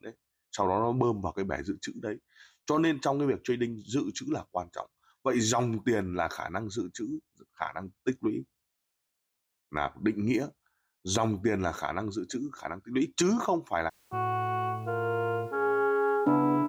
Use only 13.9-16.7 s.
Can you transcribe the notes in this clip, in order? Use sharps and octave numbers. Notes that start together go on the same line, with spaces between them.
A2 F#4
F4 A#4
C#4 G#4
C#3 B3 D4 E4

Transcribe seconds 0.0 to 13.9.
đấy. Sau đó nó bơm vào cái bể dự trữ đấy. Cho nên trong cái việc trading dự trữ là quan trọng. Vậy dòng tiền là khả năng dự trữ khả năng tích lũy. Là định nghĩa. Dòng tiền là khả năng dự trữ khả năng tích lũy chứ không phải là